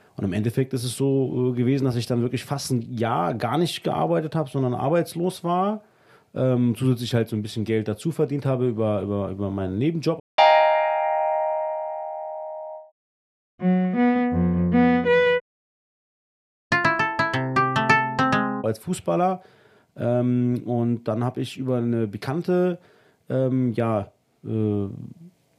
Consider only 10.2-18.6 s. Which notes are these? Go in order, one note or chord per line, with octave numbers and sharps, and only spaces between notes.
D#5 F5 G5 G#5 A#5
F#3
B3
F2
B3
B4
F4
E4
A4
E4
C3
G4
A3
A4
C4
G#3